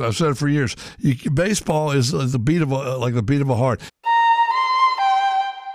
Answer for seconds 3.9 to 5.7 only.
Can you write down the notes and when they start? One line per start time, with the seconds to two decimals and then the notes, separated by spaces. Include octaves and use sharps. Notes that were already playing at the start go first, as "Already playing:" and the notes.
4.06 A#5
4.54 C6
5.01 G5